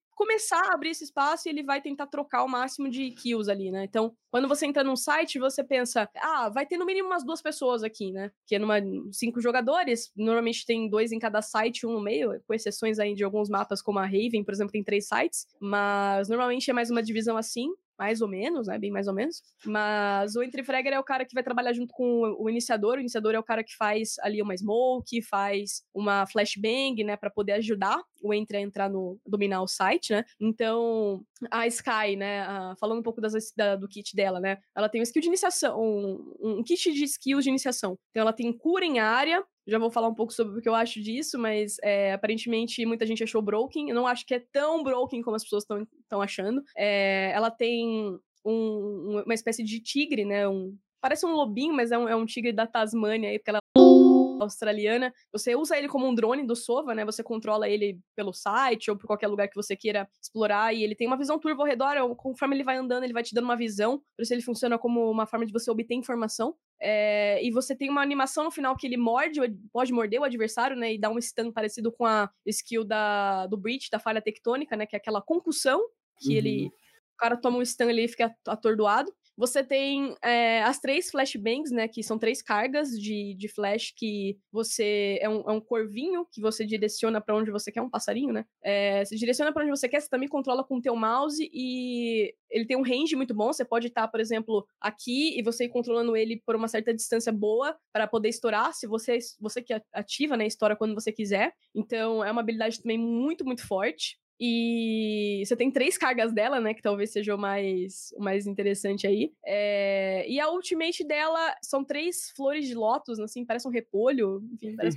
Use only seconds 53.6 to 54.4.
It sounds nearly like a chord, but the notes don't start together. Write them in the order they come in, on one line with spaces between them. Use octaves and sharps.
C4 F#4 F4